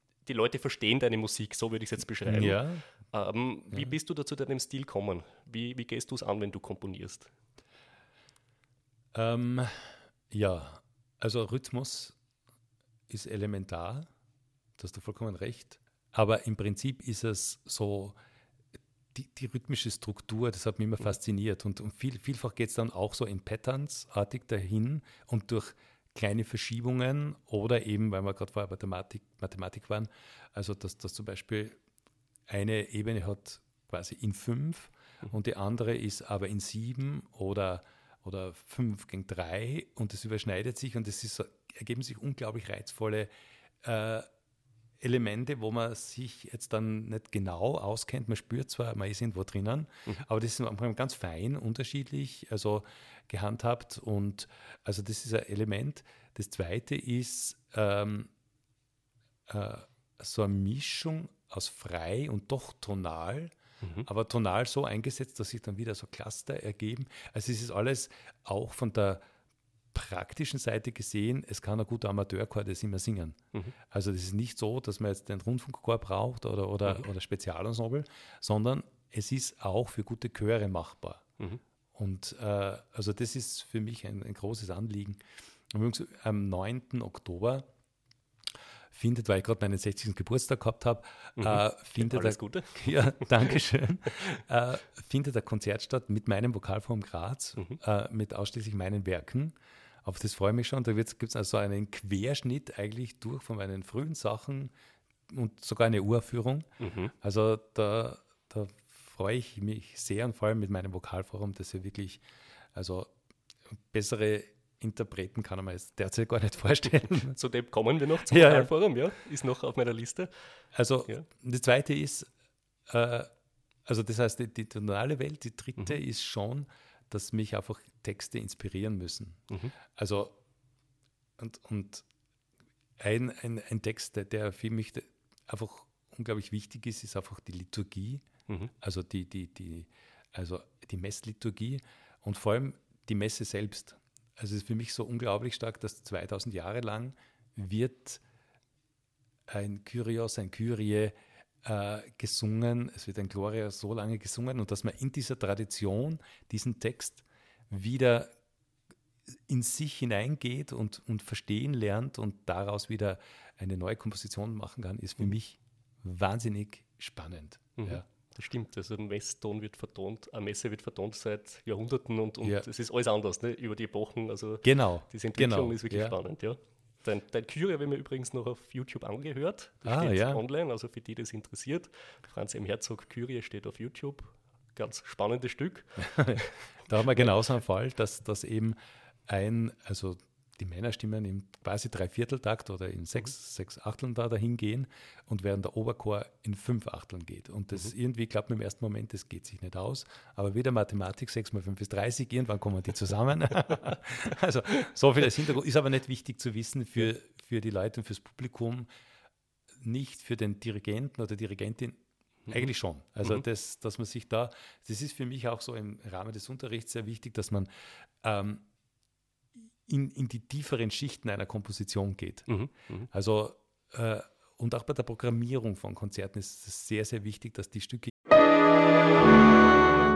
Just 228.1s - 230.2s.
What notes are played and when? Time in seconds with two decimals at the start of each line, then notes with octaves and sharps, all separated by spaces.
228.31 E3 D4 G#4 D#5
229.22 D2 F#4